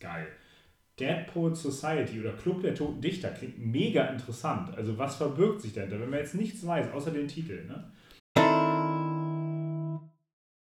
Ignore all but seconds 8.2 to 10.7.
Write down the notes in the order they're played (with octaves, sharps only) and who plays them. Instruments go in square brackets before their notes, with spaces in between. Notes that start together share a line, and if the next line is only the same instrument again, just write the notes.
[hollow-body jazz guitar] D#3 C4 D4 E4 A4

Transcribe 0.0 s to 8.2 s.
geil. Dead Poet Society oder Club der Toten Dichter klingt mega interessant. Also was verbirgt sich dahinter, wenn man jetzt nichts weiß, außer den Titel, ne?